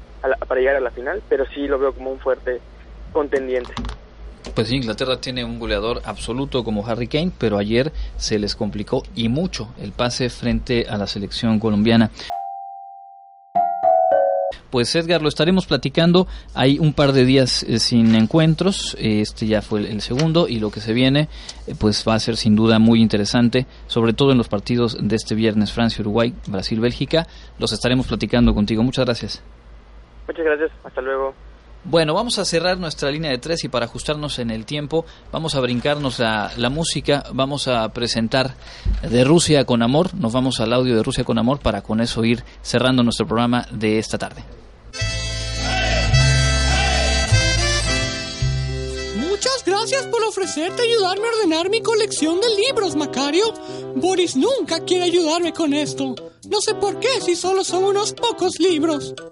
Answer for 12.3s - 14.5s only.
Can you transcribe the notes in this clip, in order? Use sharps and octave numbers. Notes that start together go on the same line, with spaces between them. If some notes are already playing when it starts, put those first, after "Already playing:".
Already playing: F5 G5
F5 G5
E5 F#5
C#5 D#5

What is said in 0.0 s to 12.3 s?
a la, para llegar a la final, pero sí lo veo como un fuerte contendiente. Pues Inglaterra tiene un goleador absoluto como Harry Kane, pero ayer se les complicó y mucho el pase frente a la selección colombiana.